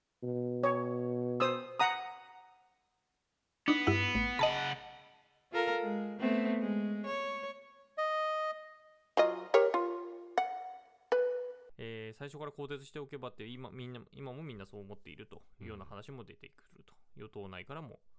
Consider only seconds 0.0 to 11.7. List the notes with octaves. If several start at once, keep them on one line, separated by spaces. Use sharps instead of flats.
B2
C#5
C5 D#6 E6
F#5 A#5 D#6
B3 D4 D#4
G2 E4 F#5
A1
C#3 D#5 F#5 A5 B5
F4 A4 A#4
G#3
A3 B3 C4
G#3
C#5
D#5
F#3 F4 D#5
G4 A#4 C#5
F4
F#5
B4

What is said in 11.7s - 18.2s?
えー最初から更迭しておけばって今みんな今もみんなそう思っていると。いうような話も出てくると、与党内からも